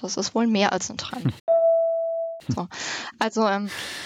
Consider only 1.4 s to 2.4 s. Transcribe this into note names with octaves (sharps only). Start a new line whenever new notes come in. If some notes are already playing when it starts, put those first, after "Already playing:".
E5